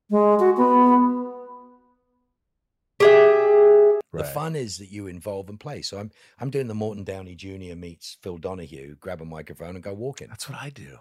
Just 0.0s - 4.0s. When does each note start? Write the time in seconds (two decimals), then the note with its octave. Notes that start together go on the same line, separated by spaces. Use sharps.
0.11 G#3
0.40 F#4
0.57 B3
3.00 G4 G#4 E5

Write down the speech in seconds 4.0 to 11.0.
The fun is that you involve and play. So I'm I'm doing the Morton Downey Jr. meets Phil Donahue. Grab a microphone and go walking. That's what I do.